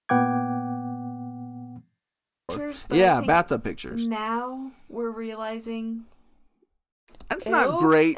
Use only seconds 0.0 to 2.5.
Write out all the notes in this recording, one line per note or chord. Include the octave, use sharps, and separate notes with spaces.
A#2 B3 F#5 G5 D6 G#6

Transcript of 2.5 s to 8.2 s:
pictures, yeah, bathtub pictures. Now we're realizing That's not great.